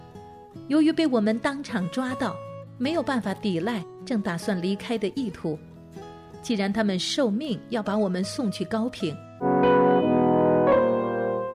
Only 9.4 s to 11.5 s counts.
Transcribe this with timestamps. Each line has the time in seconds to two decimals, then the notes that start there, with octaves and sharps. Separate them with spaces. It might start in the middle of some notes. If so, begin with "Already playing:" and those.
Already playing: C#3 F#3 B3
9.63 B4
9.99 E2 B2 G#3 B3 D#4
10.67 C#5
10.72 A#2 G3 A#3 C5